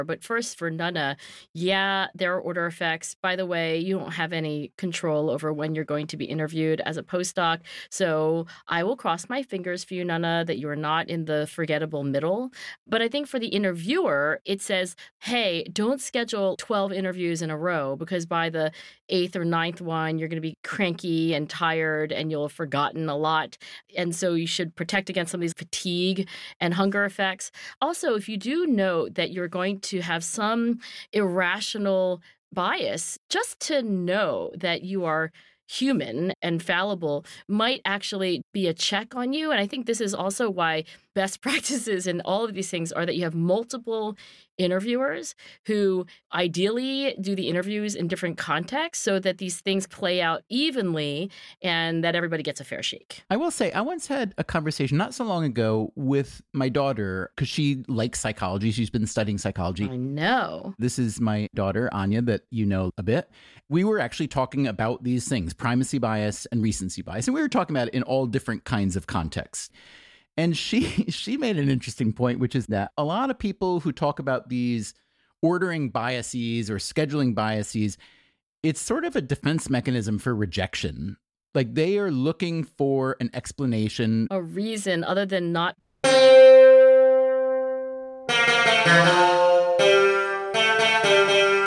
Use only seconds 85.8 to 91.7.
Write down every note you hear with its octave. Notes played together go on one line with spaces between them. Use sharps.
C4
A#3
A#3
A3
E3
F3
G3
A3
A3
G3
G3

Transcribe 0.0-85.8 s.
But first, for Nana, yeah, there are order effects. By the way, you don't have any control over when you're going to be interviewed as a postdoc. So I will cross my fingers for you, Nana, that you are not in the forgettable middle. But I think for the interviewer, it says, hey, don't schedule 12 interviews in a row because by the eighth or ninth one, you're going to be cranky and tired and you'll have forgotten a lot. And so you should protect against some of these fatigue and hunger effects. Also, if you do know that you're going to have some irrational bias, just to know that you are human and fallible might actually be a check on you. And I think this is also why best practices in all of these things are that you have multiple interviewers who ideally do the interviews in different contexts so that these things play out evenly and that everybody gets a fair shake. I will say, I once had a conversation not so long ago with my daughter because she likes psychology. She's been studying psychology. I know. This is my daughter, Anya, that you know a bit. We were actually talking about these things primacy bias and recency bias. And we were talking about it in all different kinds of contexts. And she she made an interesting point, which is that a lot of people who talk about these ordering biases or scheduling biases, it's sort of a defense mechanism for rejection. Like they are looking for an explanation, a reason other than not